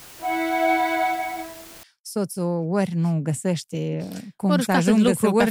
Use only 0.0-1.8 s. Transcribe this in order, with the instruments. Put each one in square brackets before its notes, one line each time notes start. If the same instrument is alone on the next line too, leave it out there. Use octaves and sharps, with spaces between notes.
[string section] E4 [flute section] F#5